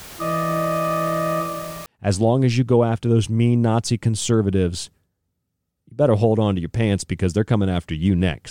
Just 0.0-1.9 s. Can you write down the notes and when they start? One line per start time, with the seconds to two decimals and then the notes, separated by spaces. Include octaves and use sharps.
0.20 E3 D5 D#5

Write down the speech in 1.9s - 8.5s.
as long as you go after those mean Nazi conservatives, you better hold on to your pants because they're coming after you next.